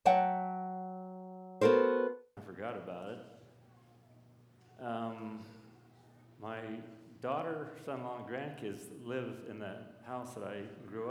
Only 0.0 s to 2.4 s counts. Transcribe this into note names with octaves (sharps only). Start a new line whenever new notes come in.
F#3 E5 F#5 G5 A5
B3 F#4 A4 A#4 C5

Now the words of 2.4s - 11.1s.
of forgot about it. Um, my daughter, son in law, and grandkids live in that house that I grew